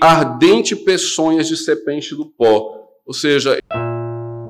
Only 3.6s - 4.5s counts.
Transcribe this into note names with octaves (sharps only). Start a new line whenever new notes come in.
A#2 E5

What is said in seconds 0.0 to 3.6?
ardente peçonhas de serpente do pó. Ou seja,